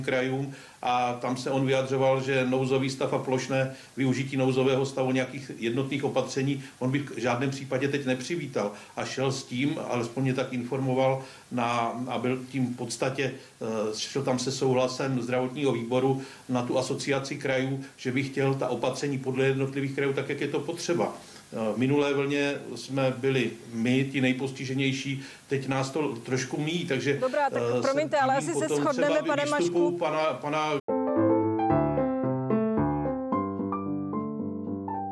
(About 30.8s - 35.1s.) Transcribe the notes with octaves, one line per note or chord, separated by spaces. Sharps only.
C4 A4
D5
A2 C5
A4
A2
G5
D2 E5
C4
C3
A3
D2
C4
G2 C6
G2
D6
D3
A3 C6
G2
G2
A5
G5